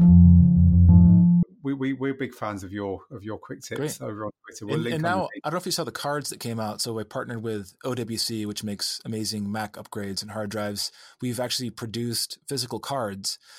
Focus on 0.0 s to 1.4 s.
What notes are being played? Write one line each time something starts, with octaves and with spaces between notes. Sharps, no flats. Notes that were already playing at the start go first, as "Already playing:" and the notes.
Already playing: F3
F2
C#3
C#3
F2
F2
G#2 F3
G#2